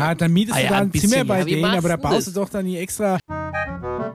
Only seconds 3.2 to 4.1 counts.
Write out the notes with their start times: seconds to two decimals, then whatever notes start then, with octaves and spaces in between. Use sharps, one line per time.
3.30 F2 C#3 D#4
3.53 D#5 G5 G#5
3.66 C2 F2 F3 C#4
3.82 F1 B2 B3
3.98 C3 G3 A3 A#3